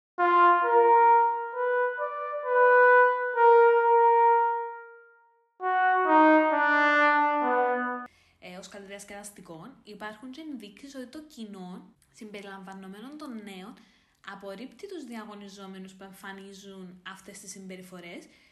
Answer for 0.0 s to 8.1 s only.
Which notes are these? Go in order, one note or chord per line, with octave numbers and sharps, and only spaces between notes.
F4
A#4
B4
D5
B4
A#4
A#4
F#4
D#4
D4
B3